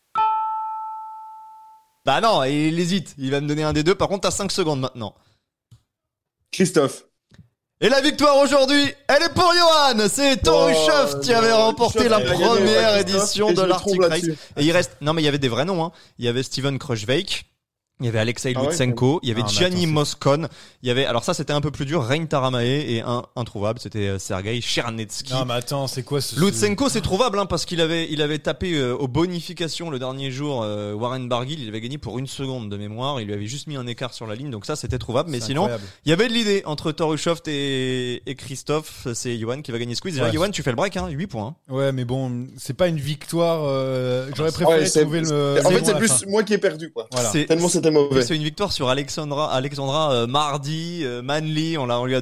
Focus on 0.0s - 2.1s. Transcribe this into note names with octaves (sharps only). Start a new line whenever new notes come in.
A5 E6